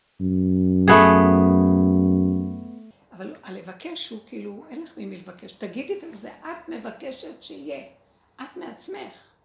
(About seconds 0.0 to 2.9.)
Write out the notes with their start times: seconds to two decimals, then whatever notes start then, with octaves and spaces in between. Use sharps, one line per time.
0.20 F#2
0.88 A3 B3 G#4